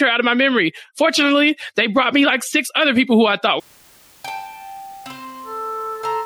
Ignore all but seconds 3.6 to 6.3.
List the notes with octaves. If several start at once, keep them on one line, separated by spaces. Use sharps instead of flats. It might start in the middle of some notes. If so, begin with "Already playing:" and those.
G5 A5
C4 C5
A4
A4 C5 A#5